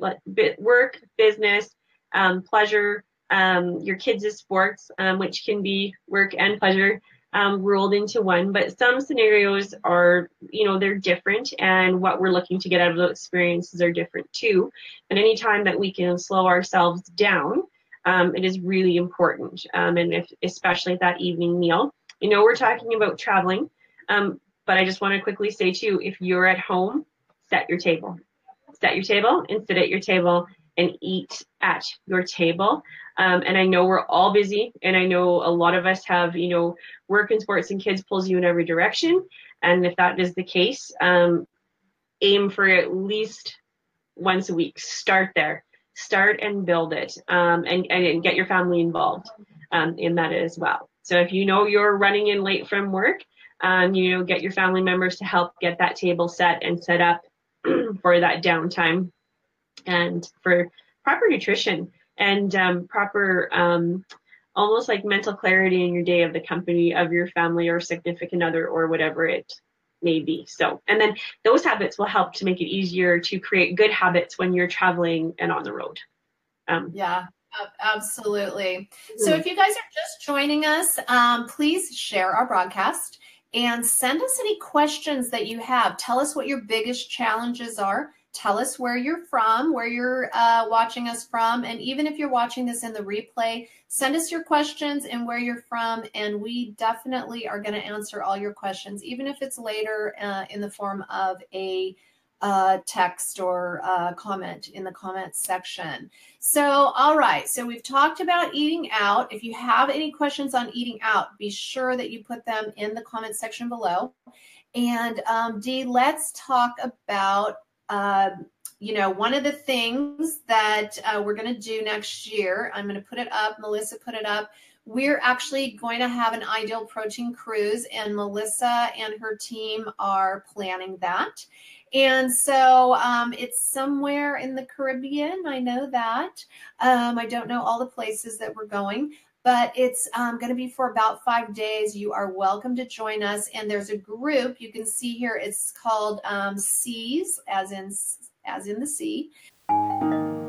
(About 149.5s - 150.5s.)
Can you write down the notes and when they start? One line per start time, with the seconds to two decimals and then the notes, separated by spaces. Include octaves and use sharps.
149.69 G#2 G#5
149.90 G5
150.01 D#3 A#3 D#4
150.12 D#5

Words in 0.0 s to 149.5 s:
Like work, business, um, pleasure, um, your kids' sports, um, which can be work and pleasure um, rolled into one. But some scenarios are, you know, they're different, and what we're looking to get out of those experiences are different too. And anytime that we can slow ourselves down, um, it is really important. Um, and if, especially at that evening meal, you know, we're talking about traveling, um, but I just want to quickly say too, if you're at home, set your table, set your table, and sit at your table and eat at your table. Um, and I know we're all busy, and I know a lot of us have, you know, work and sports and kids pulls you in every direction. And if that is the case, um, aim for at least once a week. Start there. Start and build it, um, and, and get your family involved um, in that as well. So if you know you're running in late from work, um, you know, get your family members to help get that table set and set up for that downtime and for proper nutrition and um, proper um, almost like mental clarity in your day of the company of your family or significant other or whatever it may be. So, and then those habits will help to make it easier to create good habits when you're traveling and on the road. Um, yeah. Absolutely. So, if you guys are just joining us, um, please share our broadcast and send us any questions that you have. Tell us what your biggest challenges are tell us where you're from, where you're uh, watching us from. And even if you're watching this in the replay, send us your questions and where you're from. And we definitely are going to answer all your questions, even if it's later uh, in the form of a uh, text or uh, comment in the comments section. So, all right. So we've talked about eating out. If you have any questions on eating out, be sure that you put them in the comment section below. And um, Dea, let's talk about uh, you know, one of the things that uh, we're going to do next year, I'm going to put it up. Melissa put it up. We're actually going to have an ideal protein cruise, and Melissa and her team are planning that. And so um, it's somewhere in the Caribbean. I know that. Um, I don't know all the places that we're going, but it's um, going to be for about five days. You are welcome to join us. And there's a group you can see here. It's called um, Seas, as in as in the sea.